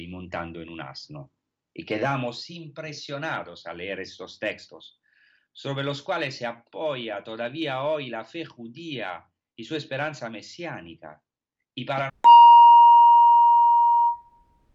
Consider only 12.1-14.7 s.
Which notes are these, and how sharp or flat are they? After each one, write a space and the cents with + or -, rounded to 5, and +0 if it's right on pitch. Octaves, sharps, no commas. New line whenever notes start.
A#5 +20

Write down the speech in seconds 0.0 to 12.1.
y montando en un asno. Y quedamos impresionados al leer estos textos, sobre los cuales se apoya todavía hoy la fe judía y su esperanza mesiánica. Y para